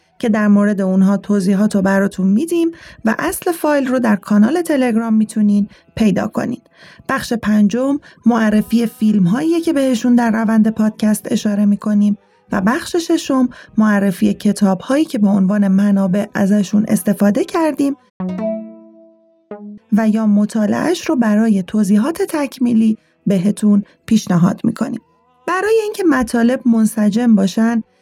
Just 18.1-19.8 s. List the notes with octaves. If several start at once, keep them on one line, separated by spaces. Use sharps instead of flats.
F#3
D#4
A3 E4
G#3